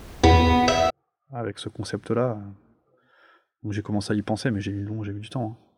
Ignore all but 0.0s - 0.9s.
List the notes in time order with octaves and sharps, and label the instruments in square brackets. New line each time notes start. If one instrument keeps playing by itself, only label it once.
[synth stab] E2 [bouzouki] B3
[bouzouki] E5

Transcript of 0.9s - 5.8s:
avec ce concept-là. Donc j'ai commencé à y penser, mais j'ai eu long, j'ai eu du temps hein,